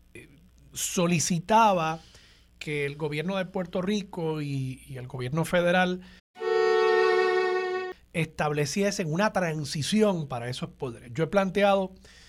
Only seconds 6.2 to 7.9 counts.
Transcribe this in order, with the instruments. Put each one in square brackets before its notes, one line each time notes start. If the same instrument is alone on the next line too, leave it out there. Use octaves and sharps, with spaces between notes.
[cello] F#4 [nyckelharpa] A4 A#4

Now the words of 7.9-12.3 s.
estableciesen una transición para esos poderes. Yo he planteado